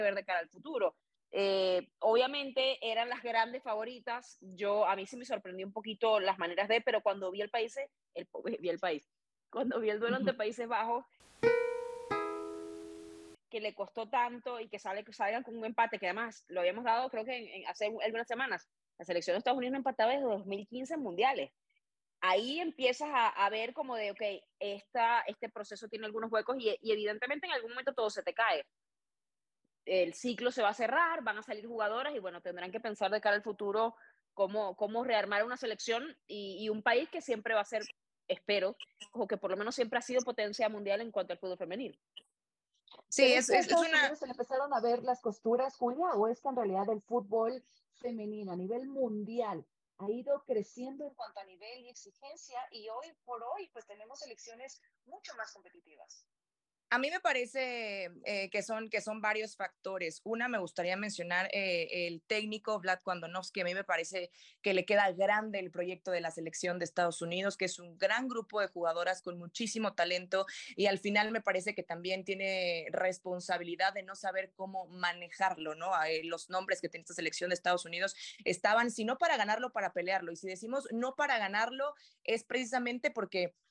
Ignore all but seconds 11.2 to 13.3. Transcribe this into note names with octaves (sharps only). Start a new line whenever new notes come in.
A#4 B4
E4 G#4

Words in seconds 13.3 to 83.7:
que le costó tanto y que sale que salgan con un empate que además lo habíamos dado creo que en, en hace algunas semanas. La selección de Estados Unidos no empataba desde 2015 en mundiales. Ahí empiezas a, a ver como de, ok, esta, este proceso tiene algunos huecos y, y evidentemente en algún momento todo se te cae el ciclo se va a cerrar, van a salir jugadoras y bueno, tendrán que pensar de cara al futuro cómo, cómo rearmar una selección y, y, un país que siempre va a ser, espero, o que por lo menos siempre ha sido potencia mundial en cuanto al fútbol femenil. Sí, es, es, es una... ¿Se empezaron a ver las costuras, Julia, o es que en realidad el fútbol femenino a nivel mundial ha ido creciendo en cuanto a nivel y exigencia y hoy por hoy pues tenemos selecciones mucho más competitivas? A mí me parece eh, que, son, que son varios factores. Una, me gustaría mencionar eh, el técnico Vlad Kwandonovsky. A mí me parece que le queda grande el proyecto de la selección de Estados Unidos, que es un gran grupo de jugadoras con muchísimo talento y al final me parece que también tiene responsabilidad de no saber cómo manejarlo, ¿no? Eh, los nombres que tiene esta selección de Estados Unidos estaban, si no para ganarlo, para pelearlo. Y si decimos no para ganarlo, es precisamente porque